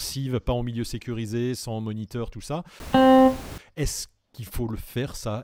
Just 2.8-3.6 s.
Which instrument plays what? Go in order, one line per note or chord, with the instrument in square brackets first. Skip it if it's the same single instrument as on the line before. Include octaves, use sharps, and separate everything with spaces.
[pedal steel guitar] C4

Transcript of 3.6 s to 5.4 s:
Est-ce qu'il faut le faire ça?